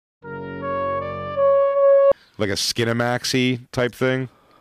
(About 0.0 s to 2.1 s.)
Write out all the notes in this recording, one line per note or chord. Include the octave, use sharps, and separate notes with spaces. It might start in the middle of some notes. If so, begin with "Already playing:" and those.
F#1 F#2 C#3 A#4
C#5
D5
C#5
C#5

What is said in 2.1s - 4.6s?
like a Skinamaxy type thing.